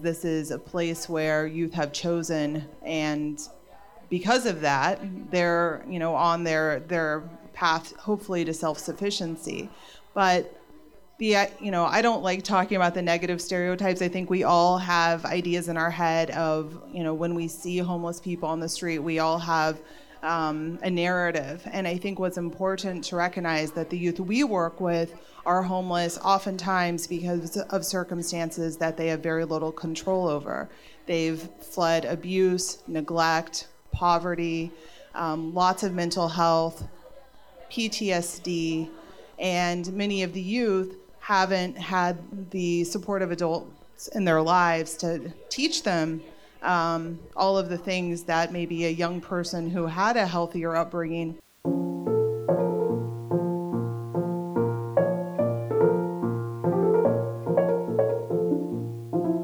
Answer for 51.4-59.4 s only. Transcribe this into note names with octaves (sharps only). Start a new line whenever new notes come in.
F3 C#4
A#2 A4
F3 C#5
A#4
A4
A#4
A#2
F3
A#2
F3
A#2 A#4
F3 C#5
A#2 D5
A4
F3 A#4
A#2
F3
G4
A4
A#4
A#2 C#5
F3 A#4
C#5
A#4
A#2 A4
C#5
A#4
F3 A4
D4
A#2
F3 F4
E4